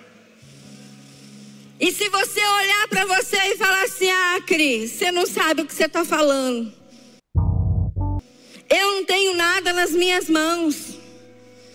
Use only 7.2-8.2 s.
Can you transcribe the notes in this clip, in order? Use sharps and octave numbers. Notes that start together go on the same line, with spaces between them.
E1 A1 F#2 D#3
F#1 D4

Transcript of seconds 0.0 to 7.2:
E se você olhar para você e falar assim, ah, Cris, você não sabe o que você está falando.